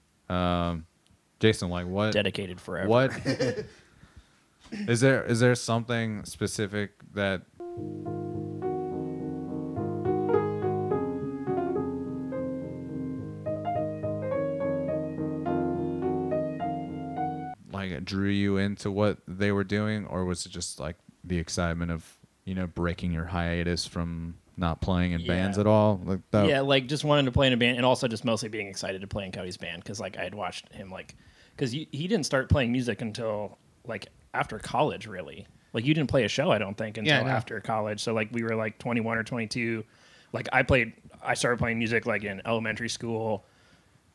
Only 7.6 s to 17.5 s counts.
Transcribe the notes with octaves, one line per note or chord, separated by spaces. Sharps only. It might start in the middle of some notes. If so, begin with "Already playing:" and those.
Already playing: F4
G#2 D#3
G#2 D#3 F4
G#2 D#3
F2 D#3 F#4
F2 D#3
F2 D#3
F2 D#3
G#2 D#3 F4
G#2 D#3 F#4
A#4
G#2 D#3 G#4
G#2 D#3 F#4
F2 C#3 G#4
F2 C#3
F2 C#3 F#4
F4
F#4
F2 C#3 G#4
F2 C3 D#3
F2 C3 D#3 C5
F2 C3 D#3
F2 C3 D#3
G#2 D#3
G#2 D#3 D#5
D#5
F5
G#2 D#3 D#5
G#2 D#3 D#5
C5
F2 D#3 C#5
F2 D#3 C#5
F2 D#3 D#5
F2 D#3
F2 D#3 F4
F2 D#3
F2 D#3 F#4
F2 D#3 D#5
F2 D#3 F5
F2 D#3
F2 D#3 F#5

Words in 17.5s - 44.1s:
like drew you into what they were doing, or was it just like the excitement of you know breaking your hiatus from not playing in Yeah. bands at all? Like that, Yeah, like just wanting to play in a band, and also just mostly being excited to play in Cody's band because like I had watched him like because he, he didn't start playing music until like after college, really. Like you didn't play a show, I don't think, until Yeah, no. after college. So like we were like 21 or 22. Like I played, I started playing music like in elementary school.